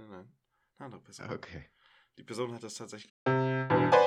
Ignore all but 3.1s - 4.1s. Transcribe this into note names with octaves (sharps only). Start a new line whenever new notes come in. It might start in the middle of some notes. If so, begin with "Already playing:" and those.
C3
E1 E2 G2
B4 C5 D5 F#5 G#5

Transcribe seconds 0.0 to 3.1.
nein, nein. nein. Eine andere Person. Okay. Die Person hat das tatsächlich